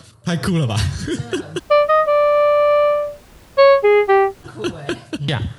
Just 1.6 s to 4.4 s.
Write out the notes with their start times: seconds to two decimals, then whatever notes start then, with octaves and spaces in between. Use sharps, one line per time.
1.71 D5
1.89 D#5
2.08 D5
3.58 C#5
3.84 G#4
4.08 G4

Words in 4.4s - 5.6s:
Yeah,